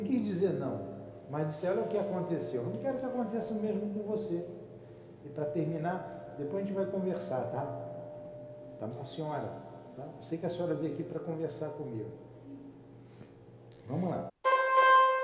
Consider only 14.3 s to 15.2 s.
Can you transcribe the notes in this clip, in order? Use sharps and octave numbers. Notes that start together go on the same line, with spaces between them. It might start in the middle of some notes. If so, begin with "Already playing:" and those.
C5
C5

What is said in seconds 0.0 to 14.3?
quis dizer não, mas disse: Olha o que aconteceu. Eu não quero que aconteça o mesmo com você. E para terminar, depois a gente vai conversar, tá? Tá, a senhora, tá? Eu sei que a senhora veio aqui para conversar comigo. Vamos lá.